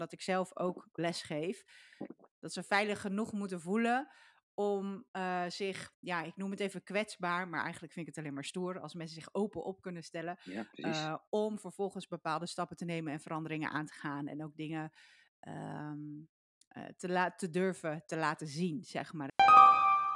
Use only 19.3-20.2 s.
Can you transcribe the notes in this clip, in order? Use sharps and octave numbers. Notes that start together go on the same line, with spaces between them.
G5
D#6
D6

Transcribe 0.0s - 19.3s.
dat ik zelf ook les geef. Dat ze veilig genoeg moeten voelen om eh, zich, ja, ik noem het even kwetsbaar, maar eigenlijk vind ik het alleen maar stoer als mensen zich open op kunnen stellen. Ja, eh, om vervolgens bepaalde stappen te nemen en veranderingen aan te gaan. En ook dingen ehm, eh, te, la- te durven te laten zien, zeg maar.